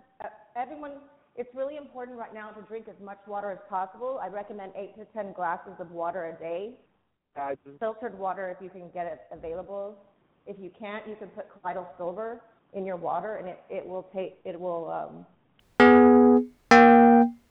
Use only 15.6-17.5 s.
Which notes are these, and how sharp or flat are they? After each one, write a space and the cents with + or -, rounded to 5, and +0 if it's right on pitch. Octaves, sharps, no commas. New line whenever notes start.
B3 +0 G#4 +0
A#3 +20 G5 +0